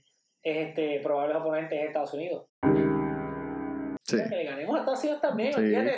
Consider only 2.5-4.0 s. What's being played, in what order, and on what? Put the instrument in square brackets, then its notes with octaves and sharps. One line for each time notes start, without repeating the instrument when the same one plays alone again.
[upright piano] C#2 C3 D#3 G3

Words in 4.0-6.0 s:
Sí. Que le ganemos a Estados Unidos también, Sí, todo.